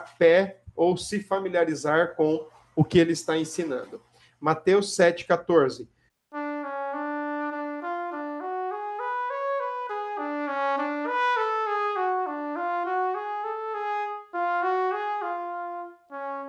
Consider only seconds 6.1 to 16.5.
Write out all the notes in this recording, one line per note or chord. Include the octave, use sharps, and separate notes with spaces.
D4
C#4
D4
D4
F4
D4
F#4
G#4
B4
C#5
B4
G#4
D4
C#4
D4
B4
A4
G#4
F#4
D4
F4
F#4
G#4
A4
G#4
F4
F#4
G#4
F4
C#4